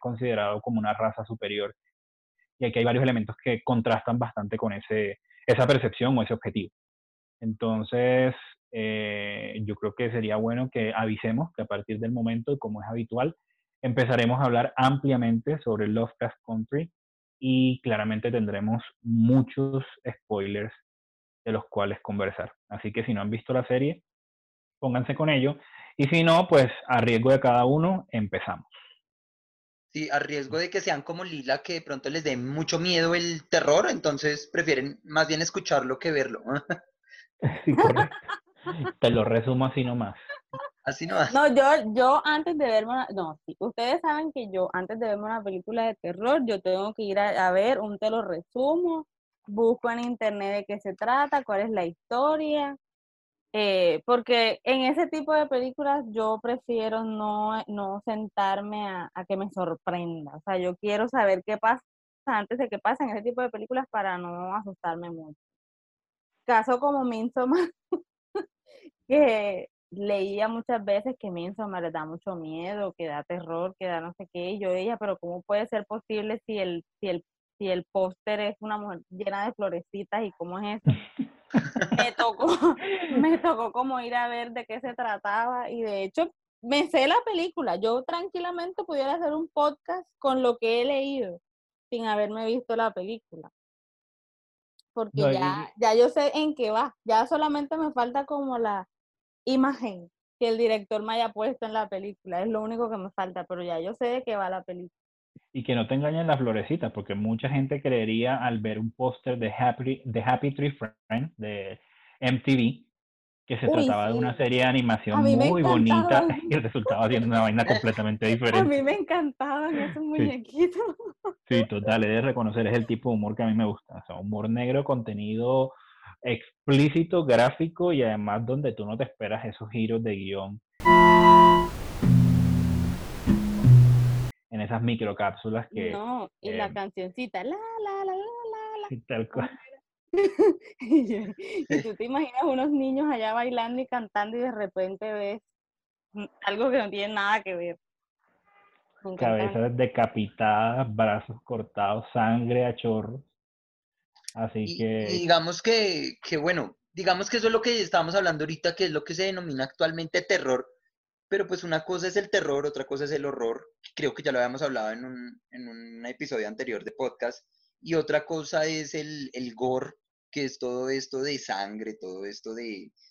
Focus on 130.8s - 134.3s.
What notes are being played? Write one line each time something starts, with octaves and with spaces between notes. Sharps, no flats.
F3 A3 F4 B5
F2 B2
G#3 E4
B2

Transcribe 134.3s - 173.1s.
en esas microcápsulas que... No, y la cancioncita, la, la, la, la, la. tal cual. y tú te imaginas unos niños allá bailando y cantando y de repente ves algo que no tiene nada que ver. Cabezas decapitadas, brazos cortados, sangre a chorros. Así que... digamos que, que, bueno, digamos que eso es lo que estábamos hablando ahorita, que es lo que se denomina actualmente terror, pero pues una cosa es el terror, otra cosa es el horror, creo que ya lo habíamos hablado en un, en un episodio anterior de podcast, y otra cosa es el, el gore, que es todo esto de sangre, todo esto de,